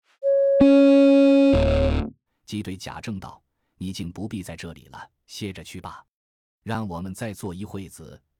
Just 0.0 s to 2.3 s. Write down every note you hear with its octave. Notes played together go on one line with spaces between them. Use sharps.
C#5
C#4
D1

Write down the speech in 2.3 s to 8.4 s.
即对贾政道：“你竟不必在这里了，歇着去吧，让我们再坐一会子，